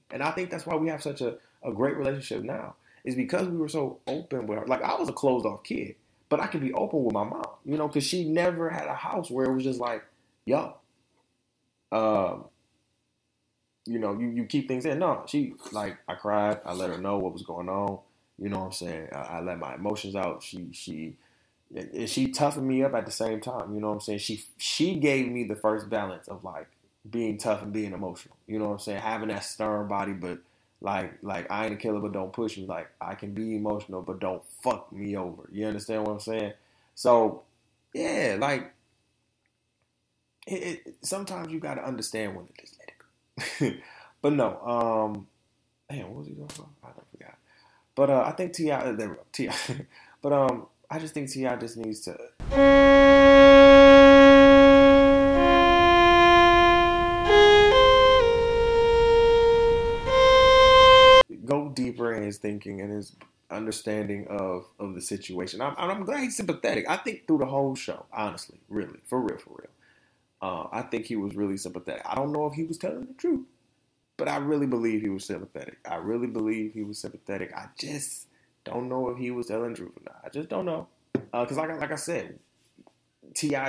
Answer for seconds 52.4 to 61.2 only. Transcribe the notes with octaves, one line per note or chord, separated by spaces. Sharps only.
C#4
F4
G#4
C5
A#4
C5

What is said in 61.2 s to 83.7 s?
go deeper in his thinking and his understanding of of the situation. I'm, I'm glad he's sympathetic. I think through the whole show, honestly, really, for real, for real. Uh, I think he was really sympathetic. I don't know if he was telling the truth, but I really believe he was sympathetic. I really believe he was sympathetic. I just don't know if he was telling the truth or not. I just don't know. Because, uh, like, like I said, T.I.